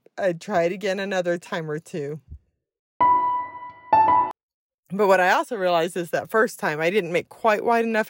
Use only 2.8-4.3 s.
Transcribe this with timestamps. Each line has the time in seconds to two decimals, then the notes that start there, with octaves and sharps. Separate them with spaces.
3.01 B5
3.93 A5
4.08 B5